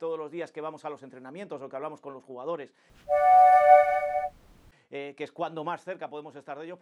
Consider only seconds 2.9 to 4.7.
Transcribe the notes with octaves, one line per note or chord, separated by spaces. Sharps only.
D5 F#5